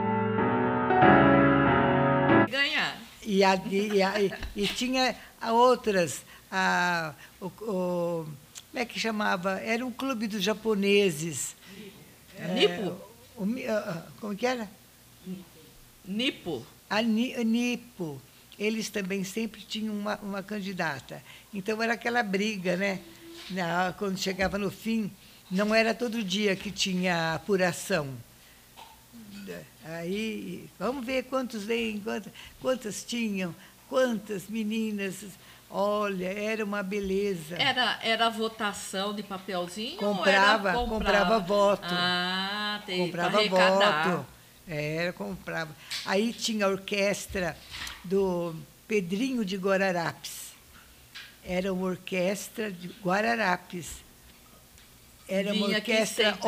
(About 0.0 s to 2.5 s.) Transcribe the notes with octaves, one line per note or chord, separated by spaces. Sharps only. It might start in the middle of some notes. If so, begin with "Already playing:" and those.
Already playing: A2 G3 A4
E2 B2 F#3
F#4
D2 C#3 G3 C#4 E4
E2 C#3 F#3
A2 G3 C#4 E4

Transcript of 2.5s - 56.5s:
ganhar. E, a, e, a- e- tinha outras, a, o, o- como é que chamava? Era um clube dos japoneses. Nipo? o mi- ah, ah, como que era? Nipo. A, Ni- a Nipo. Eles também sempre tinham uma, uma candidata. Então era aquela briga, né? Na- quando chegava no fim, não era todo dia que tinha apuração. Aí, vamos ver quantos leem, quantas, quantas tinham, quantas meninas. Olha, era uma beleza. Era, era votação de papelzinho? Comprava, ou era comprava voto. Ah, tem pra comprava voto. Era, comprava. Aí tinha a orquestra do Pedrinho de Guararapes. Era uma orquestra de Guararapes. Era uma Vinha aqui orquestra sempre.